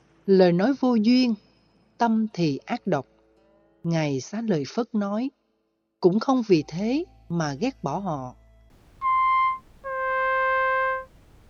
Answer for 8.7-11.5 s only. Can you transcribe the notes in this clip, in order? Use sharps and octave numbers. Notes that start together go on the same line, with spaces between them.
C6
C5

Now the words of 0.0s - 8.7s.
lời nói vô duyên, tâm thì ác độc. Ngài xá lời Phất nói, cũng không vì thế mà ghét bỏ họ.